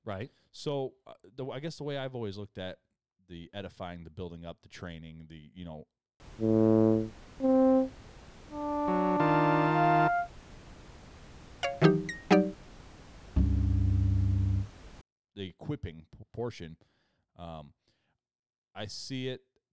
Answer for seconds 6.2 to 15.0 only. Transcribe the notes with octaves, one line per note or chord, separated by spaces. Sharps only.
A2
C4
D4
F#3
D#3 F4 A5
F5
C#5 F5
D#3 E3 F#3 D#4 G4
A#6
F#3 G3 D#4 G4 D5
C#2 G2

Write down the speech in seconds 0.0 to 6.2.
Right. So uh, the, I guess the way I've always looked at the edifying, the building up, the training, the you know,